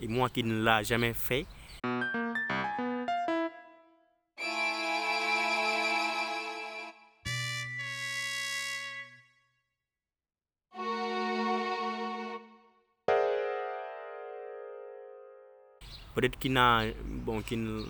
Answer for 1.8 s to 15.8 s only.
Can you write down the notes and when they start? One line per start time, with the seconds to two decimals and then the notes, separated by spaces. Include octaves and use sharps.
1.84 B2
2.01 G6
2.14 A#3
2.35 A6
2.49 C2
2.64 G#5
2.78 B3
3.08 F5
3.28 E4
4.40 A3 E4 F4 G#5 E6 D7
7.26 B2 D5 B6
7.80 C#5
10.75 A3 F#4 A#4
13.08 G#4 A#4 C5 D5 E5 F#5